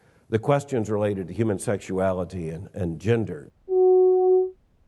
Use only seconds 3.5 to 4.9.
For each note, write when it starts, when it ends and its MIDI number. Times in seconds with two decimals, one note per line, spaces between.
3.70 4.47 66